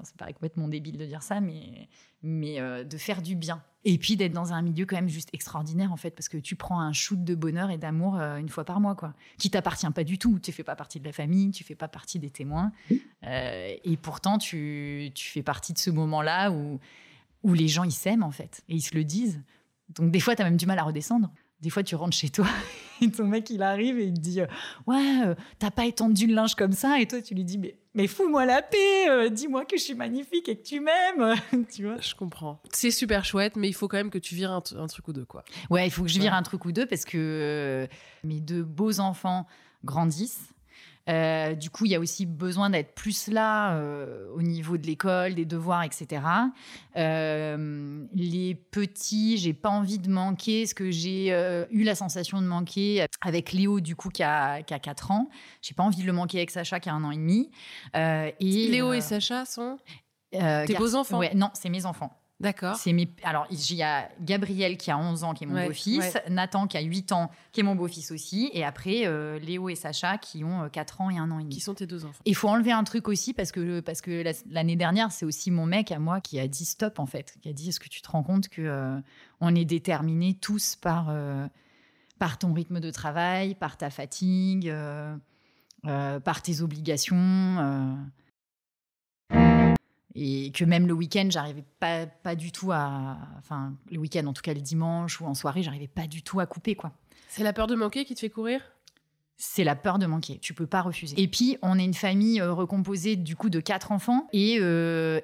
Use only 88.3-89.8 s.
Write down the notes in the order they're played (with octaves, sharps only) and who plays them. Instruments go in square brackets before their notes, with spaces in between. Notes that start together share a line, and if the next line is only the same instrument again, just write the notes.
[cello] D#2 E3 [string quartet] A#3